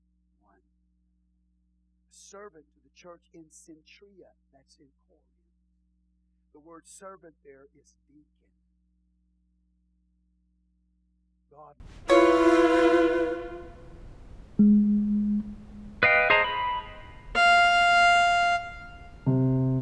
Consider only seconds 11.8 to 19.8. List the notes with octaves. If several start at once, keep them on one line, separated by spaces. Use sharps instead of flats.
E4 F4 B4 C#5
G#3
B4 D#5 F5 G5
G#4 C5 D#5 A5 A#5
B5
F5
C3